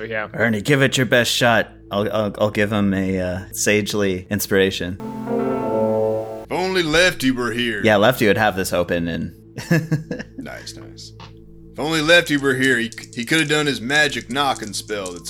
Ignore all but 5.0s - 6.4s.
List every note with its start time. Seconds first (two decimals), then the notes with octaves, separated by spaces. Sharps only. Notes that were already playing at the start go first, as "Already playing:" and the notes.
Already playing: C3 A3 A4
5.27 C3 A#3 A#4
5.39 A3 A4
5.51 A3 A4
5.62 A2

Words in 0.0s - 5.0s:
Yeah. Ernie, give it your best shot. I'll I'll, I'll give him a uh, sagely inspiration.